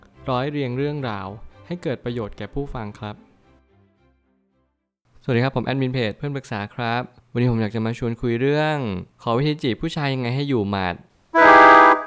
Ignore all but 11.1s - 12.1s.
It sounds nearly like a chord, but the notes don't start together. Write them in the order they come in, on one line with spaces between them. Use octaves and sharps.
E4 B4 D#4 G#4 G4